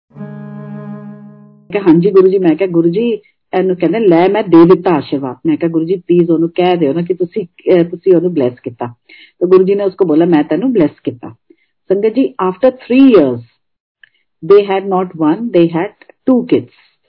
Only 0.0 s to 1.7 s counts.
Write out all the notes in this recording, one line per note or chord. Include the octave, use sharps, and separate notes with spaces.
D3 G#3